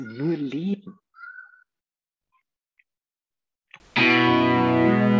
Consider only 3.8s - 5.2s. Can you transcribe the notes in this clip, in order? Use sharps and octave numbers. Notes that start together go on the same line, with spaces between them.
B2 E4
F#2
F#3
G#3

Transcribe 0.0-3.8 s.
ihn nur leben. Du